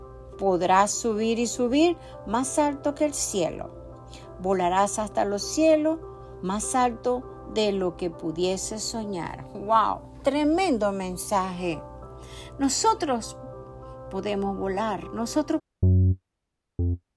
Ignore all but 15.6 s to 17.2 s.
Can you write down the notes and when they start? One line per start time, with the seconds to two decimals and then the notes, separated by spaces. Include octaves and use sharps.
15.83 F#2
16.79 F2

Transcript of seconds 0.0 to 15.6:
Podrás subir y subir más alto que el cielo. Volarás hasta los cielos más alto de lo que pudieses soñar. ¡Wow! Tremendo mensaje. Nosotros podemos volar, nosotros